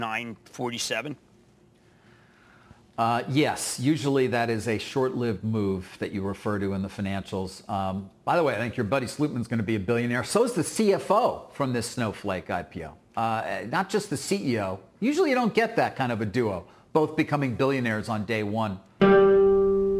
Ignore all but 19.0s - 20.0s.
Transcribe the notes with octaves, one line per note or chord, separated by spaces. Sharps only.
G3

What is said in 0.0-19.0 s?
9:47. Uh, yes, usually that is a short-lived move that you refer to in the financials. Um, by the way, I think your buddy Slootman's going to be a billionaire. So is the CFO from this Snowflake IPO. Uh, not just the CEO. Usually you don't get that kind of a duo, both becoming billionaires on day one.